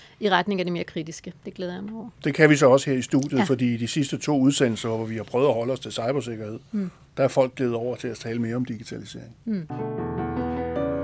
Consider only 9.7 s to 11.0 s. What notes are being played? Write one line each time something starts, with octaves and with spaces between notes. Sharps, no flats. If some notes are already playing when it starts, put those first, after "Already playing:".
Already playing: B2 D3
A3
E2
E2
B3
B3
C#3 D5